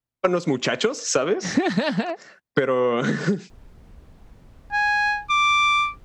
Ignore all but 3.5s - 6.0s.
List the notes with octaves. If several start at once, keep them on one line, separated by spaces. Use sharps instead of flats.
G#5
D6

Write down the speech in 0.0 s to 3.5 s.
buenos muchachos, ¿sabes? pero,